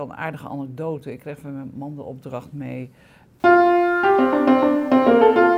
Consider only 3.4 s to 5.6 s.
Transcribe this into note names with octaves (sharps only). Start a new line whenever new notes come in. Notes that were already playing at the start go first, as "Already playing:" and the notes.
F4
G4
C4
D4
C4
D4
C4
A#3
A4
F4